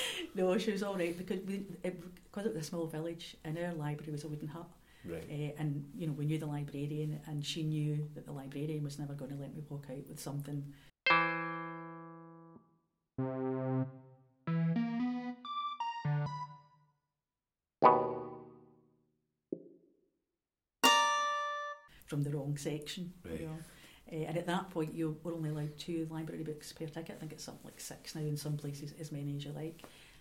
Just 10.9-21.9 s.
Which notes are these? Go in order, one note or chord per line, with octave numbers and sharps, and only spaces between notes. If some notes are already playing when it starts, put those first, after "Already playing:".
E3 C5
C3
E3
A#3
B3
D6
A#5
D3
B5
D#2 B2 B3
D5 A#5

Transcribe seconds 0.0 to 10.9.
no, she was all right because we, it, because it was a small village and our library was a wooden hut. Right. Uh, and you know we knew the librarian and she knew that the librarian was never going to let me walk out with something